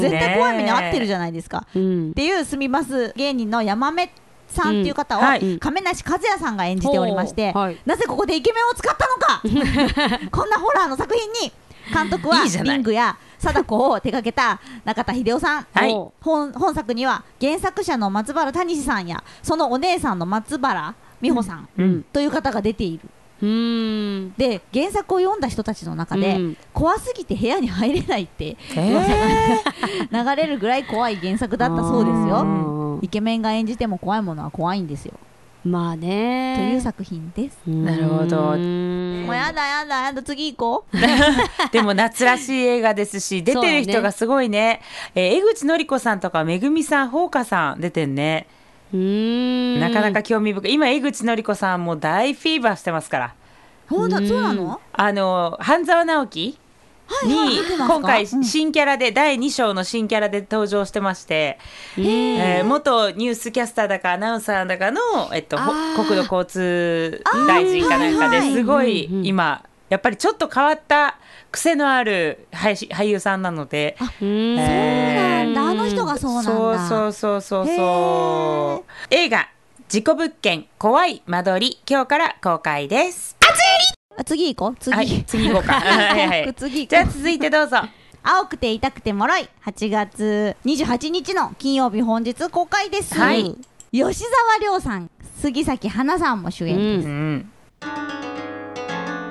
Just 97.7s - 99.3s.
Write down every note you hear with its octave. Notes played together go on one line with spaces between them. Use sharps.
G#2 G#3 D4
D4
C#4
B3
G#2 G#3
B3
F2 F3 A3 C#4
D4